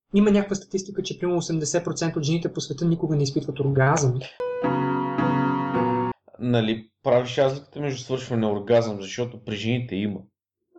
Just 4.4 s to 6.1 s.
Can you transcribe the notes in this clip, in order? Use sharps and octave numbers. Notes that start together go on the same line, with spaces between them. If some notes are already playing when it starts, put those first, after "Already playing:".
Already playing: B4
C#3 F#3 B3
C#3 F#3 B3
A#2 F#3 B3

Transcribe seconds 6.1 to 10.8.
Нали, правиш разликата между свършване на оргазъм, защото при жените има.